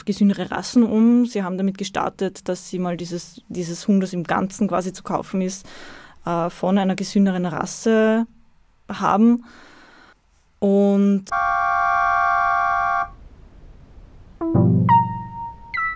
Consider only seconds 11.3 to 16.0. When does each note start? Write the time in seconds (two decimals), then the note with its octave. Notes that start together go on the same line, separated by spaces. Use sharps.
11.32 F5 G5 C#6 D6
14.41 E4
14.54 G#2 B2 F3 G3
14.89 A#5
15.74 E6 B6